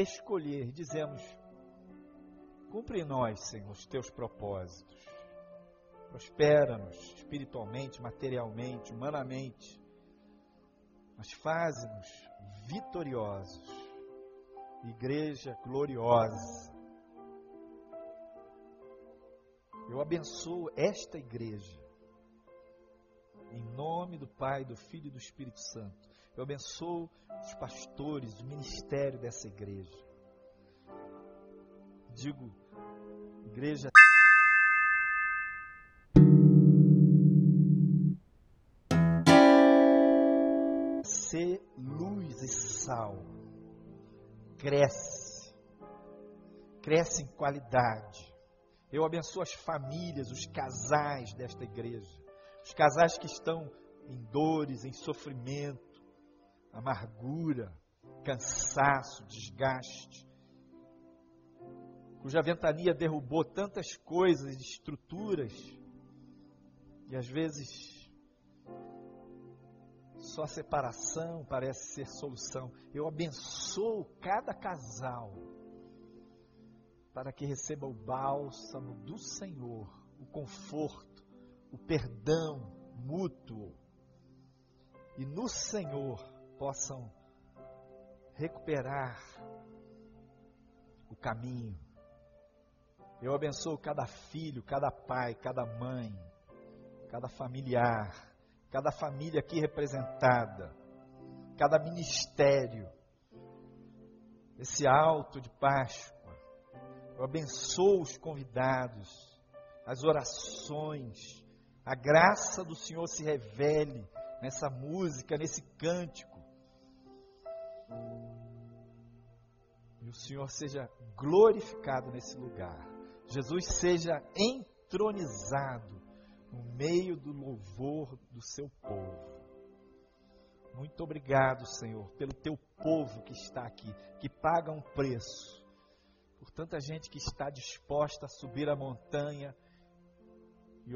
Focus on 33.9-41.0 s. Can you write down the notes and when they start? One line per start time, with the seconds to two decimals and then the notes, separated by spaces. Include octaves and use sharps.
33.95 D#6 G6 A6 C7 E7
36.16 D3 D#3 F#3
38.91 E2
39.26 C#4 E4 G4 C5 D5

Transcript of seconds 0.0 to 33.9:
escolher dizemos: cumpre em nós, Senhor, os Teus propósitos Prospera-nos espiritualmente, materialmente, humanamente, mas faze-nos vitoriosos, igreja gloriosa. Eu abençoo esta igreja, em nome do Pai, do Filho e do Espírito Santo. Eu abençoo os pastores, o ministério dessa igreja. Digo, Igreja,